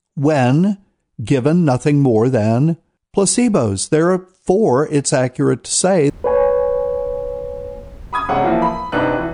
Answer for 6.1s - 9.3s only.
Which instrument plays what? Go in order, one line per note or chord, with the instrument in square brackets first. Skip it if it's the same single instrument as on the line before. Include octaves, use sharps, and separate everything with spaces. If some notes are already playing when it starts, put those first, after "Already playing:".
[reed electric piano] B4 C#5 G#5
[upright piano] B5 D#6 G#6
E1 C3 G#3 C#4 F#5
E3 F3 A#3 E4
B5
G#1 C3 D4 D#4 B4 F#6
E3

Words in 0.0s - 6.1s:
when given nothing more than placebos. Therefore, it's accurate to say